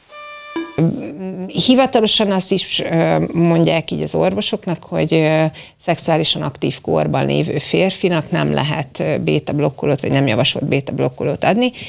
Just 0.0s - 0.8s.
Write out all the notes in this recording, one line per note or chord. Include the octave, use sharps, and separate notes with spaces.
D5
E4